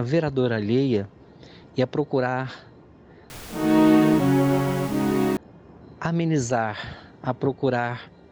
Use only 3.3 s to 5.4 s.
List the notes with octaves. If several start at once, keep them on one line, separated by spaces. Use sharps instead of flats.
D#3 A3 D#4 F#4
C#3 F#3 C#4
C#3 G#3 D#4 F#4